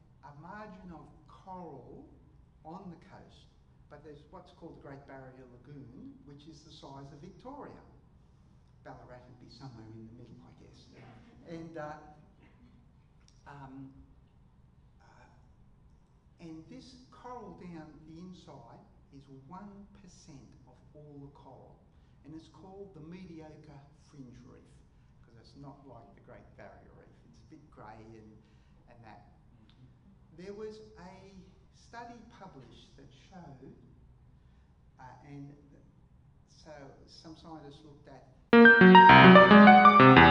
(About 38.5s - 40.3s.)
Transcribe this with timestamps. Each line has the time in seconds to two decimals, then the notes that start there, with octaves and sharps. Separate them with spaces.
38.53 A#3
38.65 G6
38.81 F#3
38.95 A#5
39.09 C2
39.24 F#3
39.35 D5
39.51 G#3
39.67 F#5
39.85 D6
39.99 C3
40.16 E2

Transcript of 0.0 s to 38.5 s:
a margin of coral on the coast, but there's what's called the Great Barrier Lagoon, which is the size of Victoria. Ballarat would be somewhere in the middle, I guess. And uh, um, and this coral down the inside is 1% of all the coral. And it's called the mediocre fringe reef because it's not like the Great Barrier Reef. It's a bit grey and, and that. There was a study published that showed, uh, and so some scientists looked at